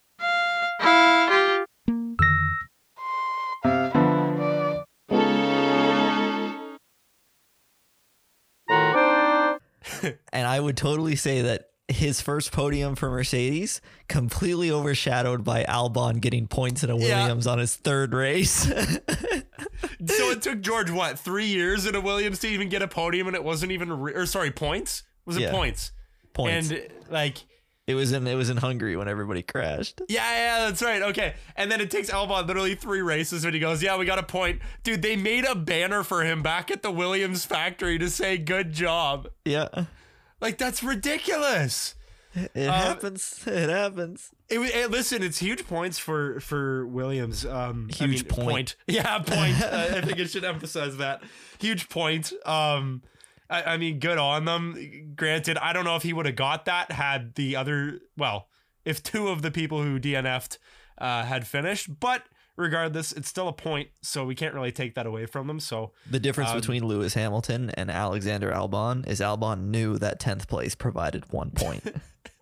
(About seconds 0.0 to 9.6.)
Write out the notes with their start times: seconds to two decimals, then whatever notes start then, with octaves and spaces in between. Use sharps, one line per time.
0.20 F5
0.80 E4 F5
1.30 F4 G4
1.88 A#3
2.19 F2 D3 D#3 E6 A#6
3.00 C6
3.64 C3 F5
3.94 D3 F3 B3 E4
4.38 D5
5.11 C#3 G#3 B3 C#4 D#4 F4 A4
8.69 A2 D#3 F4 F#4 A#5
8.93 C4 D4 D#4 C5 D5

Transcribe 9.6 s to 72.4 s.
and I would totally say that his first podium for Mercedes completely overshadowed by Albon getting points in a Yeah. Williams on his third race. So it took George what three years in a Williams to even get a podium, and it wasn't even re- or sorry points. Was it Yeah. points? points. And like it was in it was in Hungary when everybody crashed. yeah, yeah, that's right. Okay, and then it takes Albon literally three races, and he goes, "Yeah, we got a point, dude." They made a banner for him back at the Williams factory to say "Good job." Yeah. Like that's ridiculous. It happens. It happens. It, eh, listen, it's huge points for for Williams. Um, I Huge mean, point. Yeah, point. uh, I think it should emphasize that huge point. Um, I, I mean, good on them. Granted, I don't know if he would have got that had the other. Well, if two of the people who DNF'd uh, had finished, but regardless, it's still a point, so we can't really take that away from them. So The difference Um, between Lewis Hamilton and Alexander Albon is Albon knew that 10th place provided one point.